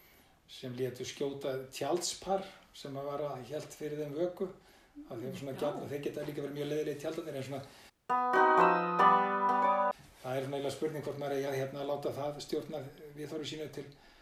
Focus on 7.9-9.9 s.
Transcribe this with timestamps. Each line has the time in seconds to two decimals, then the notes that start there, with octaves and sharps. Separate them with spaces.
8.09 B3
8.33 C4 D#4 F#4
8.57 F3 B4 D#5 E6
8.99 G3 B3 D5 C#6
9.49 B3
9.62 C#5 D6